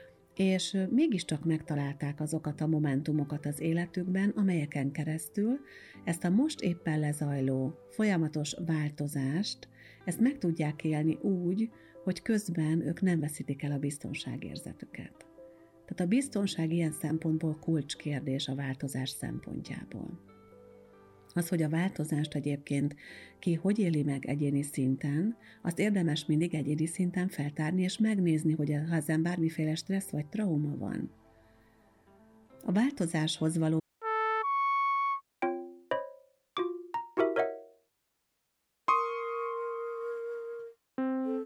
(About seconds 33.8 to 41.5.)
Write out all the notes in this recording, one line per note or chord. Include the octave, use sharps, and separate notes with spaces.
A4
C#6
C4 F4 C#5 G5
C5 C#5 D#5 B5
F4 F#4 D6
A#5
E4 F#4 G4 A#4 E5
A#4 C#5 D#5 E5 F#5
A#4 C6 C#6 D#6
C4
A4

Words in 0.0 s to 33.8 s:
és mégiscsak megtalálták azokat a momentumokat az életükben, amelyeken keresztül ezt a most éppen lezajló folyamatos változást, ezt meg tudják élni úgy, hogy közben ők nem veszítik el a biztonságérzetüket. Tehát a biztonság ilyen szempontból kulcskérdés a változás szempontjából. Az, hogy a változást egyébként ki hogy éli meg egyéni szinten, azt érdemes mindig egyéni szinten feltárni és megnézni, hogy ha ezen bármiféle stressz vagy trauma van. A változáshoz való